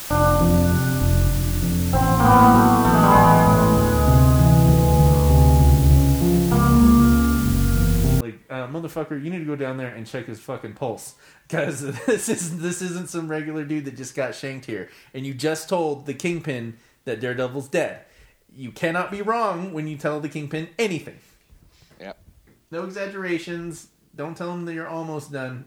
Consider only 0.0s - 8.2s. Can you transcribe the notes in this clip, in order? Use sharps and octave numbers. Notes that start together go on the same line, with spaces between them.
F1 D4
F2
C3
F1
F1
F2
A1 C4
A2 A#3 B3
F#3 A3
A1 A3
G#3
G3
A1 G#3
A2
D2
C3
E3
D2
D2
C3
C#2
C#3
F3
C#2 A#3
C#2
C#3
F#1
E2
C3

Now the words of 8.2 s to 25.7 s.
Like, uh, motherfucker, you need to go down there and check his fucking pulse, because this is this isn't some regular dude that just got shanked here. And you just told the Kingpin that Daredevil's dead. You cannot be wrong when you tell the Kingpin anything. Yep. No exaggerations. Don't tell him that you're almost done.